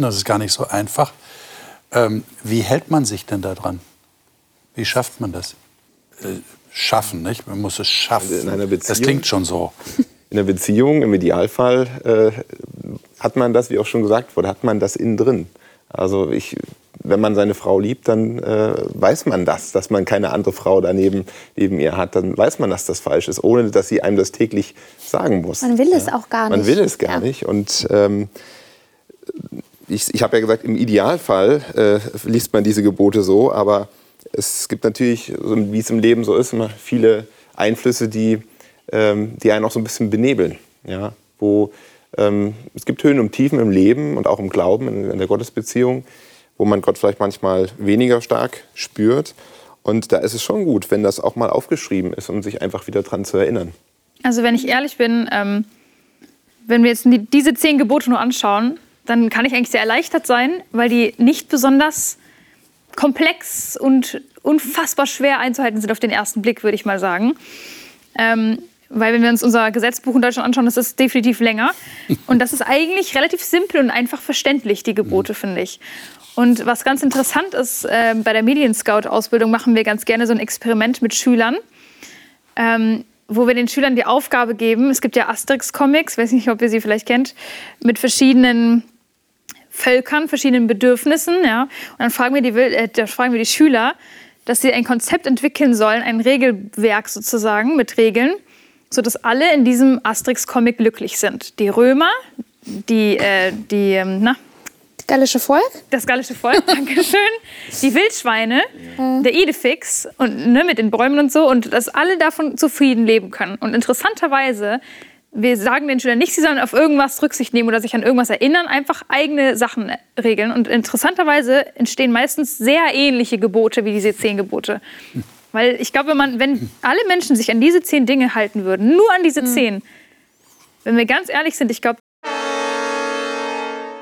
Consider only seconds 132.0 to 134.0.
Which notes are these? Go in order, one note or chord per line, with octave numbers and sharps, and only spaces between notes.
A#3 C#4 D#4 A4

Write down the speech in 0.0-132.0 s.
Das ist gar nicht so einfach. Ähm, wie hält man sich denn da dran? Wie schafft man das? Schaffen, nicht? Man muss es schaffen. In einer Beziehung, das klingt schon so. In einer Beziehung, im Idealfall, äh, hat man das, wie auch schon gesagt wurde, hat man das innen drin. Also ich, wenn man seine Frau liebt, dann äh, weiß man das, dass man keine andere Frau daneben neben ihr hat. Dann weiß man, dass das falsch ist, ohne dass sie einem das täglich sagen muss. Man will ja. es auch gar nicht. Man will es gar ja. nicht. Und ähm, ich, ich habe ja gesagt, im Idealfall äh, liest man diese Gebote so, aber es gibt natürlich, wie es im Leben so ist, immer viele Einflüsse, die, ähm, die einen auch so ein bisschen benebeln. Ja? Wo, ähm, es gibt Höhen und Tiefen im Leben und auch im Glauben, in, in der Gottesbeziehung, wo man Gott vielleicht manchmal weniger stark spürt. Und da ist es schon gut, wenn das auch mal aufgeschrieben ist, um sich einfach wieder daran zu erinnern. Also wenn ich ehrlich bin, ähm, wenn wir jetzt diese zehn Gebote nur anschauen, dann kann ich eigentlich sehr erleichtert sein, weil die nicht besonders komplex und unfassbar schwer einzuhalten sind auf den ersten Blick, würde ich mal sagen. Ähm, weil wenn wir uns unser Gesetzbuch in Deutschland anschauen, das ist definitiv länger. Und das ist eigentlich relativ simpel und einfach verständlich, die Gebote, mhm. finde ich. Und was ganz interessant ist, äh, bei der Medienscout-Ausbildung machen wir ganz gerne so ein Experiment mit Schülern, ähm, wo wir den Schülern die Aufgabe geben, es gibt ja Asterix-Comics, weiß nicht, ob ihr sie vielleicht kennt, mit verschiedenen Völkern, verschiedenen Bedürfnissen. Ja? Und dann fragen wir, die, äh, da fragen wir die Schüler, dass sie ein Konzept entwickeln sollen, ein Regelwerk sozusagen mit Regeln, sodass alle in diesem Asterix-Comic glücklich sind. Die Römer, die, äh, die ähm, na, gallische Volk? Das gallische Volk, Dankeschön. Die Wildschweine, ja. der Idefix und ne, mit den Bäumen und so und dass alle davon zufrieden leben können. Und interessanterweise wir sagen den Schülern nicht, sie sollen auf irgendwas Rücksicht nehmen oder sich an irgendwas erinnern, einfach eigene Sachen regeln. Und interessanterweise entstehen meistens sehr ähnliche Gebote wie diese zehn Gebote. Weil ich glaube, wenn, man, wenn alle Menschen sich an diese zehn Dinge halten würden, nur an diese mhm. zehn, wenn wir ganz ehrlich sind, ich glaube,